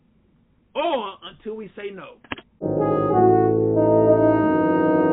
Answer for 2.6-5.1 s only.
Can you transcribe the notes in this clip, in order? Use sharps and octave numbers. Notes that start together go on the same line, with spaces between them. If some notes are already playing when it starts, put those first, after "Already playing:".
Already playing: A1 G#2 D#3 F#3
G#4
A1 A2 E3 A3 F#4
D#4
D#4
G#1 F#2 E3